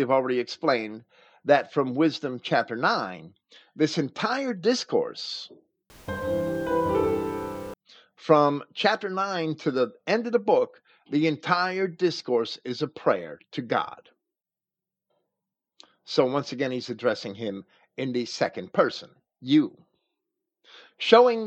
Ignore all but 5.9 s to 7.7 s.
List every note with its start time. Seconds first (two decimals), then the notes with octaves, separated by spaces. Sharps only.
6.08 G2 C5
6.27 E3
6.47 G3
6.66 E3 B4
6.85 G2 G4
6.95 A4